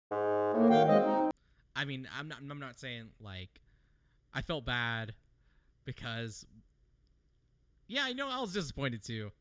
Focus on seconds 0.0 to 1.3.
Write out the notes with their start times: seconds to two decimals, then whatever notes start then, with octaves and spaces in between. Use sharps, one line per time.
0.11 G#2
0.54 A2 A#3
0.70 D#3 F#3 F5 G5
0.88 G#3 C4 D#5
1.04 D#4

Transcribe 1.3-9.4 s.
I mean, I'm not I'm not saying like I felt bad because yeah, I know I was disappointed too.